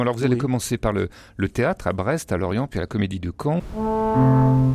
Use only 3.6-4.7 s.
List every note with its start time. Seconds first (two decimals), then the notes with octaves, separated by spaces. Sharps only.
3.74 A3
4.14 C3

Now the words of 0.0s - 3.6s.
Alors vous allez commencer par le, le théâtre à Brest, à Lorient, puis à la Comédie de Caen.